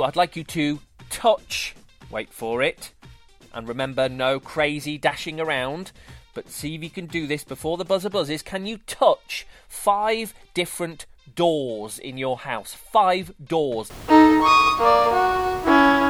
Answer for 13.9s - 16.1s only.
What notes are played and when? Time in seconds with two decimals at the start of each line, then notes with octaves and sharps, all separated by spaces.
14.08 D#4 A4
14.42 C#6 D#6
14.79 A#3 D5
15.13 F#4
15.64 C#4 E4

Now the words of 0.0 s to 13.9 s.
I'd like you to touch. Wait for it. And remember, no crazy dashing around. But see if you can do this before the buzzer buzzes. Can you touch five different doors in your house? Five doors.